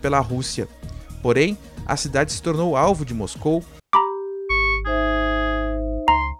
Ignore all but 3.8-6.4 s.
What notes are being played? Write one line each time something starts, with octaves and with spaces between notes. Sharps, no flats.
G4 A#5 B5 D6
G#1 C#6
D#4 G#4 C5 E5
C#2 A#5 C6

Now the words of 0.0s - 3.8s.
pela Rússia. Porém, a cidade se tornou alvo de Moscou